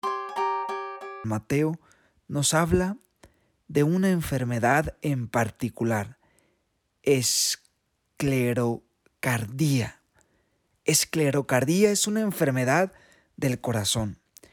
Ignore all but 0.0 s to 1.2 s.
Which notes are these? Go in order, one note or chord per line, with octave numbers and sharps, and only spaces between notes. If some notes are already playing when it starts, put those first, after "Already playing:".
G4 C#5 C6
G#5
G4 C#5 A#5
G4 C#5
G4 C#5